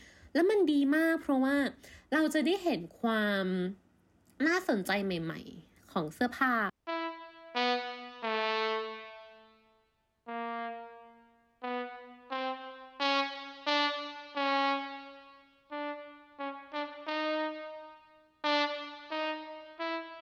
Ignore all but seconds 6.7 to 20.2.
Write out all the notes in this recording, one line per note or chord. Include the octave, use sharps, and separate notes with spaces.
E4
B3
A3
A#3
B3
C4
C#4
D4
C#4
D4
C#4
D4
D#4
D4
D#4
E4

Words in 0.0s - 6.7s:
แล้วมันดีมากเพราะว่าเราจะได้เห็นความน่าสนใจใหม่ ๆ ของเสื้อผ้า